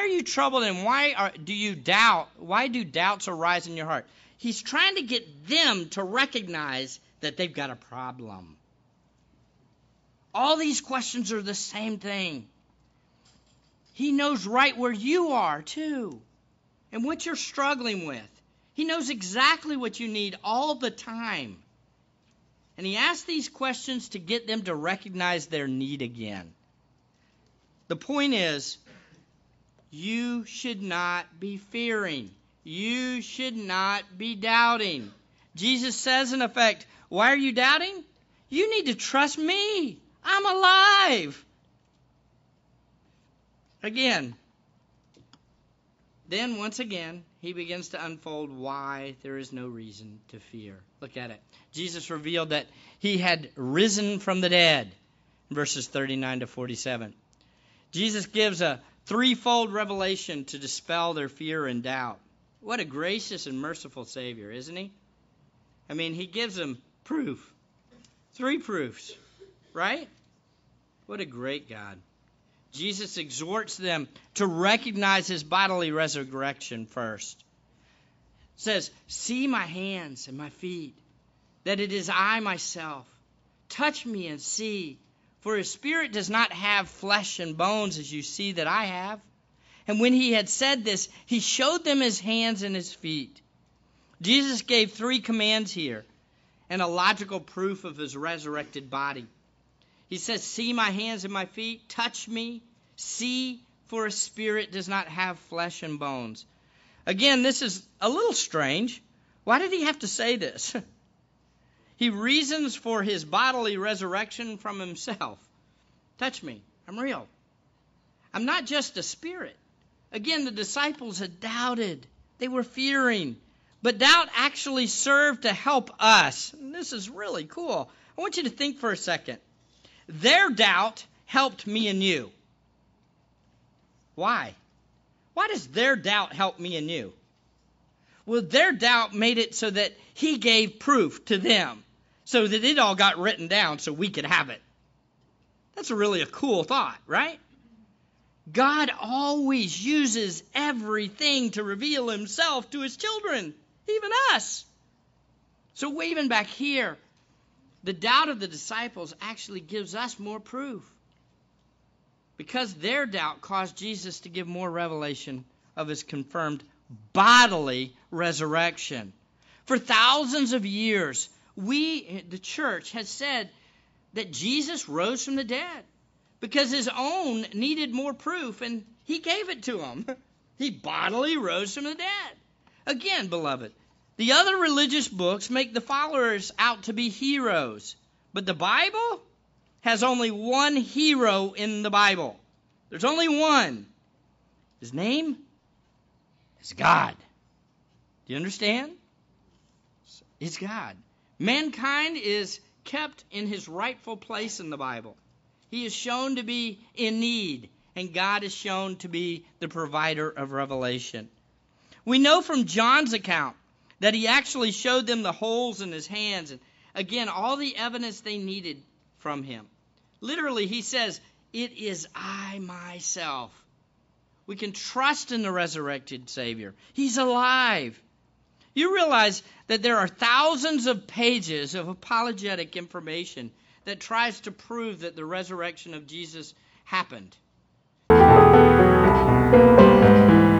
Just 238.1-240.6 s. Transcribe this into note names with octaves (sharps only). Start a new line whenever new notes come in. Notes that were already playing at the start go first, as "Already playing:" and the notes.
Already playing: E2 A3 A4
G4
B2 A4
G#4
B3 A4
F#3
C2
B2
A#3 B4
G3 C5
G#2 B4
E3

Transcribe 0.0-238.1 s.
are you troubled, and why are, do you doubt? Why do doubts arise in your heart? He's trying to get them to recognize that they've got a problem. All these questions are the same thing. He knows right where you are, too, and what you're struggling with. He knows exactly what you need all the time. And he asks these questions to get them to recognize their need again. The point is, you should not be fearing. You should not be doubting. Jesus says, in effect, Why are you doubting? You need to trust me. I'm alive. Again, then once again, he begins to unfold why there is no reason to fear. Look at it. Jesus revealed that he had risen from the dead, verses 39 to 47. Jesus gives a threefold revelation to dispel their fear and doubt. What a gracious and merciful Savior, isn't he? I mean, he gives them proof. Three proofs, right? What a great God. Jesus exhorts them to recognize his bodily resurrection first. says, See my hands and my feet, that it is I myself. Touch me and see, for his spirit does not have flesh and bones as you see that I have. And when he had said this, he showed them his hands and his feet. Jesus gave three commands here and a logical proof of his resurrected body. He says, See my hands and my feet, touch me, see, for a spirit does not have flesh and bones. Again, this is a little strange. Why did he have to say this? he reasons for his bodily resurrection from himself. Touch me. I'm real. I'm not just a spirit. Again, the disciples had doubted, they were fearing. But doubt actually served to help us. And this is really cool. I want you to think for a second. Their doubt helped me and you. Why? Why does their doubt help me and you? Well, their doubt made it so that he gave proof to them, so that it all got written down so we could have it. That's really a cool thought, right? God always uses everything to reveal himself to his children, even us. So, we even back here, the doubt of the disciples actually gives us more proof. Because their doubt caused Jesus to give more revelation of his confirmed bodily resurrection. For thousands of years, we, the church, has said that Jesus rose from the dead because his own needed more proof and he gave it to them. He bodily rose from the dead. Again, beloved, the other religious books make the followers out to be heroes, but the Bible has only one hero in the Bible. There's only one. His name is God. Do you understand? It's God. Mankind is kept in his rightful place in the Bible. He is shown to be in need, and God is shown to be the provider of revelation. We know from John's account that he actually showed them the holes in his hands and again all the evidence they needed from him. Literally, he says, It is I myself. We can trust in the resurrected Savior. He's alive. You realize that there are thousands of pages of apologetic information that tries to prove that the resurrection of Jesus happened.